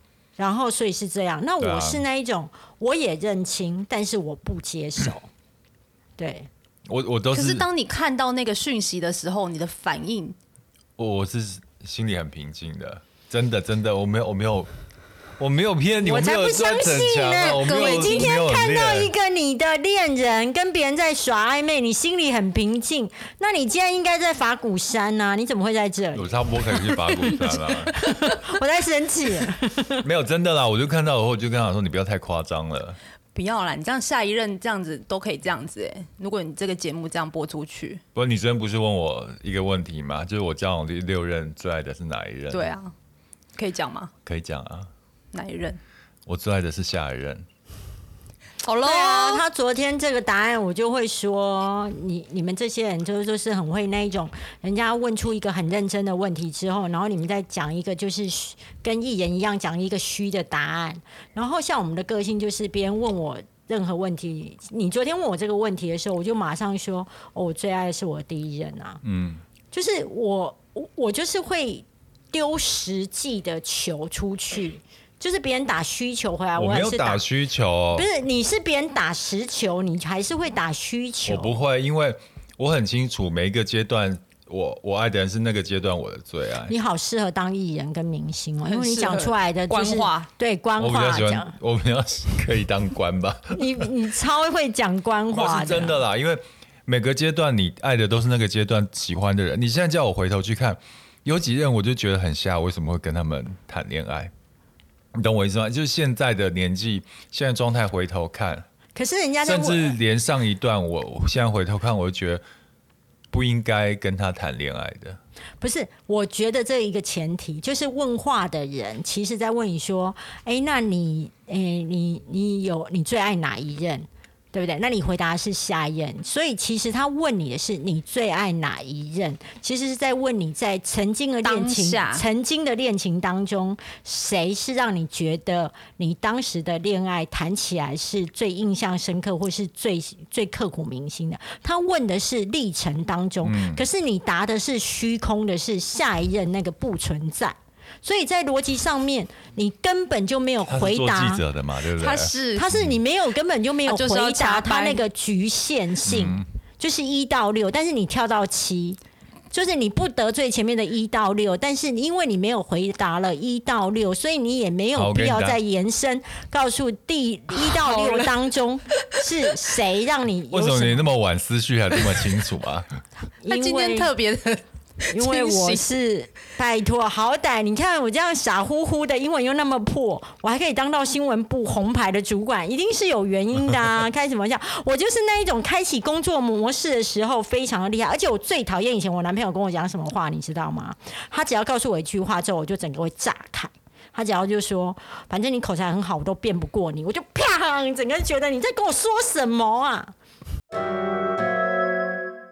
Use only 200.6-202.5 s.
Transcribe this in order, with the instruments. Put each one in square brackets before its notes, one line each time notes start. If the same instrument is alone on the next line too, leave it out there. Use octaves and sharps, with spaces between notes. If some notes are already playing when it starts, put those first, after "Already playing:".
[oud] F#2 D#3 G3 [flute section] F#4 G4 A#4 [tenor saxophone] E5
[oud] F#3 A#3 F4 [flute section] F#4 C5 G#6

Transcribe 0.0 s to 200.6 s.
然后所以是这样。那我是那一种，啊、我也认清，但是我不接受。对，我我都是。可是当你看到那个讯息的时候，你的反应，我是心里很平静的，真的真的，我没有我没有。我没有骗你，我才不相信呢！各位，今天看到一个你的恋人跟别人在耍暧昧，你心里很平静，那你今天应该在法鼓山呐、啊？你怎么会在这里？我差不多可以去法鼓山了。我在生气。没有真的啦，我就看到以后，我就跟他说：“你不要太夸张了。”不要啦，你这样下一任这样子都可以这样子哎。如果你这个节目这样播出去，不过你昨天不是问我一个问题吗？就是我交往第六任最爱的是哪一任？对啊，可以讲吗？可以讲啊。哪一任？我最爱的是下一任。好了，啊，他昨天这个答案，我就会说，你你们这些人就是就是很会那一种，人家问出一个很认真的问题之后，然后你们再讲一个就是跟艺人一样讲一个虚的答案。然后像我们的个性就是，别人问我任何问题，你昨天问我这个问题的时候，我就马上说，哦，我最爱的是我第一任啊。嗯，就是我我我就是会丢实际的球出去。就是别人打需求回来，我没有打需求哦，不是，你是别人打实球，你还是会打需求。我不会，因为我很清楚每一个阶段。我我爱的人是那个阶段我的最爱。你好适合当艺人跟明星哦，因为你讲出来的就是官话，对官话。我比较喜欢，我比较可以当官吧。你你超会讲官话，是真的啦。因为每个阶段你爱的都是那个阶段喜欢的人。你现在叫我回头去看，有几任我就觉得很瞎，为什么会跟他们谈恋爱？你懂我意思吗？就是现在的年纪，现在状态回头看，可是人家甚至连上一段我，我现在回头看，我就觉得。不应该跟他谈恋爱的，不是？我觉得这一个前提就是问话的人，其实在问你说：“哎，那你，哎，你，你有你最爱哪一任？”对不对？那你回答是下一任，所以其实他问你的是你最爱哪一任？其实是在问你在曾经的恋情、曾经的恋情当中，谁是让你觉得你当时的恋爱谈起来是最印象深刻，或是最最刻骨铭心的？他问的是历程当中，嗯、可是你答的是虚空的，是下一任那个不存在。所以在逻辑上面，你根本就没有回答。做记者的嘛，对不对？他是，他是你没有根本就没有回答他那个局限性，嗯、就是一到六，但是你跳到七，就是你不得罪前面的一到六，但是因为你没有回答了一到六，所以你也没有必要再延伸，告诉第一到六当中是谁让你？为什么你那么晚思绪还这么清楚啊？他今天特别的。因为我是拜托，好歹你看我这样傻乎乎的，英文又那么破，我还可以当到新闻部红牌的主管，一定是有原因的啊！开什么玩笑？我就是那一种开启工作模式的时候非常的厉害，而且我最讨厌以前我男朋友跟我讲什么话，你知道吗？他只要告诉我一句话之后，我就整个会炸开。他只要就说，反正你口才很好，我都辩不过你，我就啪，整个觉得你在跟我说什么啊？